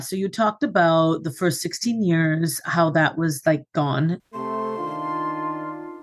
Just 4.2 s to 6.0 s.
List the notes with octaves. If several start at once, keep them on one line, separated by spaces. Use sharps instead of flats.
C3 A3 C6
D#3 D4 F4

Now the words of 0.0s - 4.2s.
So you talked about the first 16 years, how that was like gone.